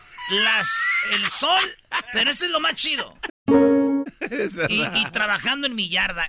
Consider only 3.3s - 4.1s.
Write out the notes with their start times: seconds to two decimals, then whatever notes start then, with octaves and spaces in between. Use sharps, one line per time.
3.48 C#4
3.51 A#4
3.54 C#5